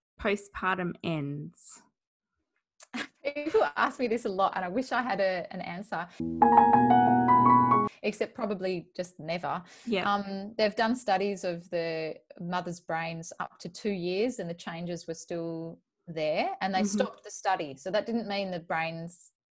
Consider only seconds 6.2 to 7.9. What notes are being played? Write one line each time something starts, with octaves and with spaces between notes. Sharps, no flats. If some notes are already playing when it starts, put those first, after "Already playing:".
Already playing: E2
A#3 G#5
A#5
G#5
B2 G#5
F#5
B2 F#5
B5
B2
C#6
B5
G#3 C#6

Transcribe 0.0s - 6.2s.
postpartum ends? People ask me this a lot, and I wish I had a, an answer,